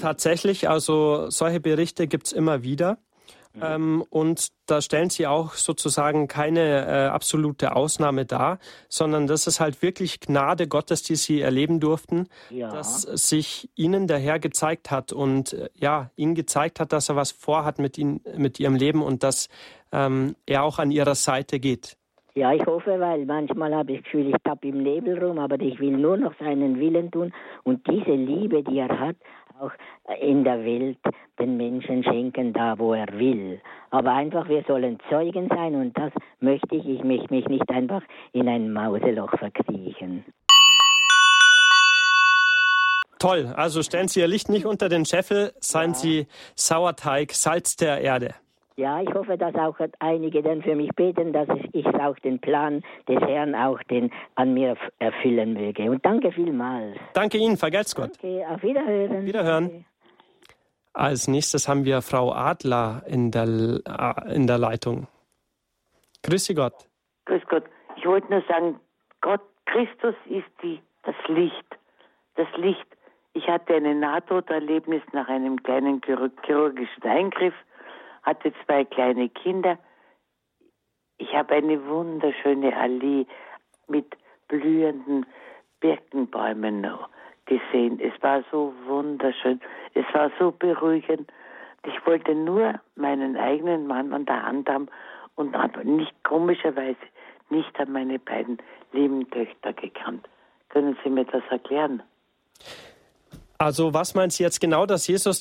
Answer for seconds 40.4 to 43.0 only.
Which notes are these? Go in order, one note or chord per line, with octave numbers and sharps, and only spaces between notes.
C#6 F#7
C#6
F#6
F#6
C#6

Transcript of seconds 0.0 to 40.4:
Tatsächlich, also solche Berichte gibt's immer wieder. Mhm. Ähm, und da stellen Sie auch sozusagen keine äh, absolute Ausnahme dar, sondern das ist halt wirklich Gnade Gottes, die Sie erleben durften, ja. dass sich Ihnen der Herr gezeigt hat und äh, ja, Ihnen gezeigt hat, dass er was vorhat mit Ihnen, mit Ihrem Leben und dass ähm, er auch an Ihrer Seite geht. Ja, ich hoffe, weil manchmal habe ich das Gefühl, ich tappe im Nebel rum, aber ich will nur noch seinen Willen tun und diese Liebe, die er hat, auch in der Welt den Menschen schenken, da wo er will. Aber einfach, wir sollen Zeugen sein und das möchte ich. Ich möchte mich nicht einfach in ein Mauseloch verkriechen.